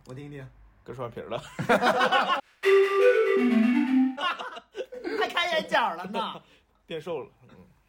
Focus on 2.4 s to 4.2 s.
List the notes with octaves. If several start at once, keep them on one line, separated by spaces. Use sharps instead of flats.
G4
G4
B4
A4
G4
B3
A3
B3
D4
C4